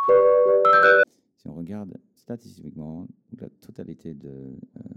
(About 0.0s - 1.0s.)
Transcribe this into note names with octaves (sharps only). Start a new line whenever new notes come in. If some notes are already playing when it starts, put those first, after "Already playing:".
Already playing: C#6
G4 B4 D5
G4 B4 D5
E6
G6
G4 B4 D5 F#6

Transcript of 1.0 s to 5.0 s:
si on regarde statistiquement la totalité de, euh,